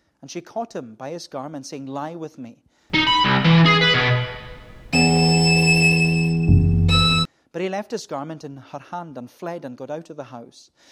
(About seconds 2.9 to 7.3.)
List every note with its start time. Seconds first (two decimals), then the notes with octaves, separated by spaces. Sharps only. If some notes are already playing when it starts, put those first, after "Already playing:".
2.94 D#4
3.07 B5
3.25 C2
3.45 E3
3.66 G#4
3.81 B4
3.94 B2
4.93 E2 E7
6.48 F#1
6.90 E6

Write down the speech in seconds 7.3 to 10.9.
But he left his garment in her hand and fled and got out of the house.